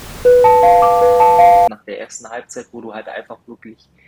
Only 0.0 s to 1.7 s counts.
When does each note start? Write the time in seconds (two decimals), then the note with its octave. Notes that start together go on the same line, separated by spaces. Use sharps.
0.25 B4
0.44 A5
0.63 F5
0.82 D6
1.01 B4
1.20 A5
1.39 F5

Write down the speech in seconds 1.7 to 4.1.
nach der ersten Halbzeit, wo du halt einfach wirklich